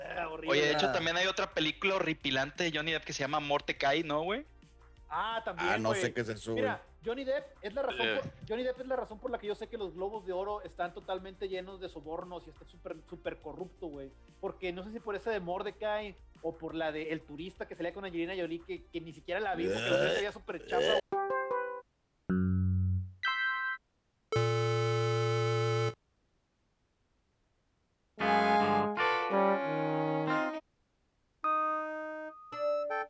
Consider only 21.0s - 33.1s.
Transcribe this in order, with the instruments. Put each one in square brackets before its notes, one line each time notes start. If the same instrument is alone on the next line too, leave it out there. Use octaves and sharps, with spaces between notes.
[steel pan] G4
C5
B4
[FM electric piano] F#2
C6 E6 G6 B6
[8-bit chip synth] A#2 A4
[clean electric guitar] F#2 A3 B3 [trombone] G#3 [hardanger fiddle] F5 G#5
[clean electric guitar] G2 D3 F3
[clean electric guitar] F4 F#4 D5 [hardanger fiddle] A4 B4
[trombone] G3 [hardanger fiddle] C#4
[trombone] D#3
[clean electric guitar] C4 F4 [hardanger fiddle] D#4
[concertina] D#4 [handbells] D#6
[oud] D4 [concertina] E6
[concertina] A4 G5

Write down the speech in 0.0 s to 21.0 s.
ah, Oye, de hecho también hay otra película horripilante de Johnny Depp que se llama Mordecai, ¿no, güey? Ah, también. Ah, no sé qué es eso. Mira, Johnny Depp es la razón por, Johnny Depp es la razón por la que yo sé que los globos de oro están totalmente llenos de sobornos y está súper súper corrupto, güey. Porque no sé si por esa de Mordecai o por la de El turista que salía con Angelina Jolie que, que ni siquiera la vi porque lo veía súper chapa,